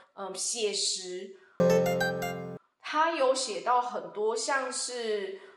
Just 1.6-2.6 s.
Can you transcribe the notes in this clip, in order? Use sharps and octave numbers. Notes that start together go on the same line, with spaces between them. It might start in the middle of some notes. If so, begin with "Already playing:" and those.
Already playing: F2 C3 G3 C4
A4
F5
G5
F5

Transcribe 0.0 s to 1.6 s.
嗯写实，